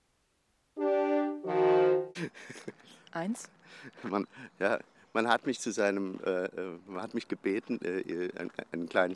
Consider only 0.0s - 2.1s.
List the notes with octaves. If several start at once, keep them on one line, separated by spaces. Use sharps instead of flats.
D4 G4
D#3 F3 F#4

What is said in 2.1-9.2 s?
Eins? Man, ja, man hat mich zu seinem, äh, äh man hat mich gebeten, äh, einen, einen, kleinen